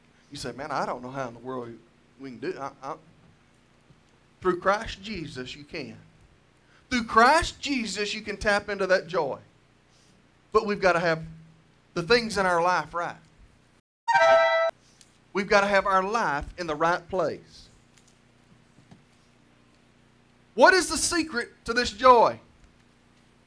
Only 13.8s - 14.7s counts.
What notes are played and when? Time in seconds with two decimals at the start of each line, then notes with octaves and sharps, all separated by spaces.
14.08 A#5
14.14 G5
14.19 E5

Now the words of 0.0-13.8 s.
You say, man, I don't know how in the world we can do it. I, I, through Christ Jesus, you can. Through Christ Jesus, you can tap into that joy. But we've got to have the things in our life right.